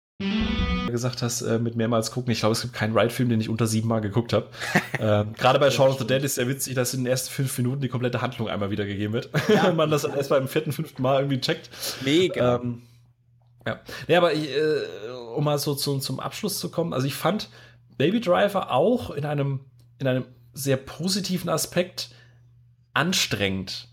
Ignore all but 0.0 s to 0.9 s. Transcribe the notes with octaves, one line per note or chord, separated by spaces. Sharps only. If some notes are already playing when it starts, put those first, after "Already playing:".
G3
A3
G3 B3
F#3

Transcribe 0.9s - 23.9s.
gesagt hast, äh, mit mehrmals gucken, ich glaube, es gibt keinen Ride-Film, den ich unter sieben Mal geguckt habe. ähm, gerade bei Shaun of the Dead ist sehr witzig, dass in den ersten fünf Minuten die komplette Handlung einmal wiedergegeben wird. Ja. man das dann erst beim vierten, fünften Mal irgendwie checkt. Mega. Ähm, ja. Nee, aber ich, äh, um mal so zu, zum Abschluss zu kommen, also ich fand Baby Driver auch in einem, in einem sehr positiven Aspekt anstrengend.